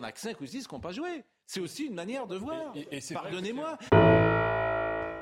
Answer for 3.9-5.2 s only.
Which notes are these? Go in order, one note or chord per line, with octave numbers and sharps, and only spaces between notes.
A1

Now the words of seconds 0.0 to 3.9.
a que 5 ou 6 qui n'ont pas joué. C'est aussi une manière de voir. Pardonnez-moi.